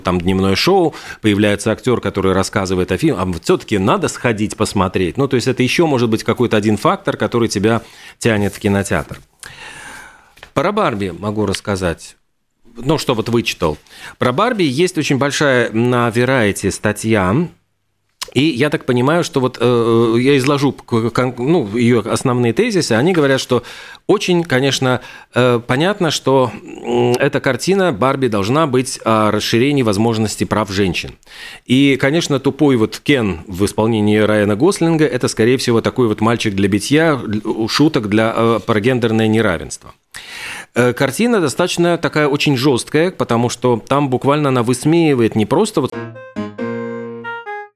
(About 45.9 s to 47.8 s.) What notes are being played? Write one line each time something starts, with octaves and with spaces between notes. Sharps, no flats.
A#2 A#3 E4
C5
G#2 G#3
A#2 A#3 C5
A#4
G#4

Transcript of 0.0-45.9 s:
там дневное шоу, появляется актер, который рассказывает о фильме, а все-таки надо сходить посмотреть. Ну, то есть это еще может быть какой-то один фактор, который тебя тянет в кинотеатр. Про Барби могу рассказать ну, что вот вычитал. Про Барби есть очень большая на Variety статья, и я так понимаю, что вот э, я изложу ну, ее основные тезисы. Они говорят, что очень, конечно, э, понятно, что э, эта картина Барби должна быть о расширении возможностей прав женщин. И, конечно, тупой вот Кен в исполнении Райана Гослинга– это, скорее всего, такой вот мальчик для битья, шуток для э, про гендерное неравенство. Э, картина достаточно такая очень жесткая, потому что там буквально она высмеивает не просто вот